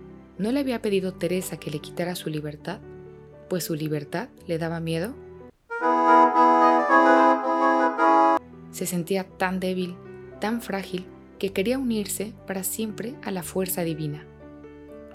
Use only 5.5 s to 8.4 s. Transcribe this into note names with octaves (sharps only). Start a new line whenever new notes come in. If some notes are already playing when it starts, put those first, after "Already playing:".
A#4
B3 E4 G#4 B4
A#4
B3 E4 G#4 E5
D#5
D5
C4 E4 G#4 C#5
B4
C5
C4 E4 G#4
C#5
B4
C#4 E4 G#4 A#4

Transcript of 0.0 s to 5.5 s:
¿No le había pedido Teresa que le quitara su libertad? Pues su libertad le daba miedo